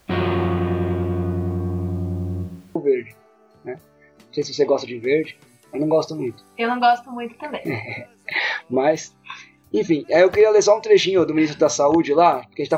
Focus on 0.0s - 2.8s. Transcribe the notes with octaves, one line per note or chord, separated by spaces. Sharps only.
F#2 F3 F#4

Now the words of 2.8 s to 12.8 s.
o verde. Né? Não sei se você gosta de verde, eu não gosto muito. Eu não gosto muito também. Mas, enfim, aí eu queria ler só um trechinho do ministro da Saúde lá, porque a gente tá